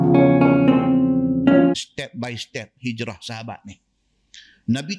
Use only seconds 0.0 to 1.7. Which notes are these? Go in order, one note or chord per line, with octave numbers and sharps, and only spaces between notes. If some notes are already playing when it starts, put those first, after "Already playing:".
Already playing: E2 C#3 F3
C#4
C#4
C4
F3 C#4